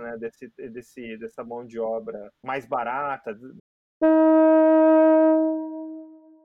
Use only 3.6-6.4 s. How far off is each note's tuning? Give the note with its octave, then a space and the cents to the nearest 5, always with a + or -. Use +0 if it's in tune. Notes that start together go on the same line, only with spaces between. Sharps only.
D#4 +30